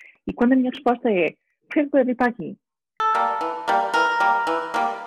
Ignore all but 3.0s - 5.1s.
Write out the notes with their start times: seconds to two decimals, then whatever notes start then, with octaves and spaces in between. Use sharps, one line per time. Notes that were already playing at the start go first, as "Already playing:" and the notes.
Already playing: A4
3.15 G3 A#3
3.41 E3
3.68 G3 A#3
3.94 E3 A#4
4.20 G3 A#3
4.47 E3
4.74 G3 A#3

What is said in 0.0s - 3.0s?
E quando a minha resposta é, porquê que eu para aqui?